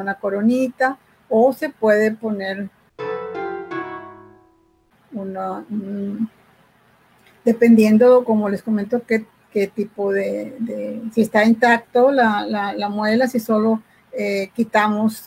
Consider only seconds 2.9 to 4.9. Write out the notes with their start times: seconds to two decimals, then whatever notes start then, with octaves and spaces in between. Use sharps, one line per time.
2.99 F#2 C#3 F3 A4 B4
3.35 F4 G4
3.71 D#3 E4 F#4
3.75 G#2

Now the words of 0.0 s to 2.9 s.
una coronita o se puede poner